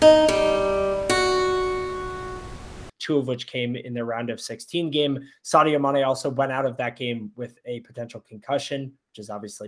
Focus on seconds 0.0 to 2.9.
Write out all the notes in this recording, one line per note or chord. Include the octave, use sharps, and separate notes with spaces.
D#4
G3
F#4